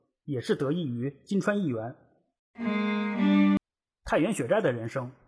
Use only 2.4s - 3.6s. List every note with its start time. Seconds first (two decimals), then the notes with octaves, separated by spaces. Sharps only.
2.57 G#3 A#3
3.16 G3 D4